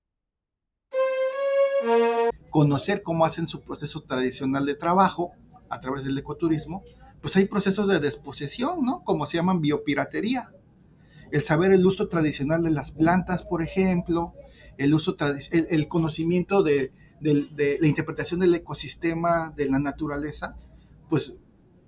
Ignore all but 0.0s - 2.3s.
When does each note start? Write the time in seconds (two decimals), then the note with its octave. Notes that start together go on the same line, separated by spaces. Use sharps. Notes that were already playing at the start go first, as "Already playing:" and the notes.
0.94 C5
1.34 C#5
1.85 A#3